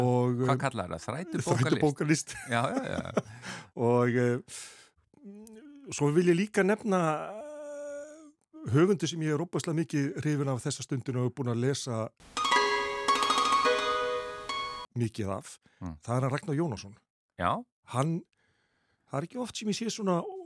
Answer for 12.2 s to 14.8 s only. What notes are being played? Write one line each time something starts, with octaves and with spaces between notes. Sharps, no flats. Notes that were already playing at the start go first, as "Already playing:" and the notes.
D#6
C#6
G#4 C#5 B5
C#6
D#6
C#6
D#6
C#6
D#6
C#6
G#4 B4 D#5
D#6
C#6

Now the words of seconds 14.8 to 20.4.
mikið af. Mm. Það er að Ragnar Jónasson. Já, Hann, það er ekki oft sem ég sé svona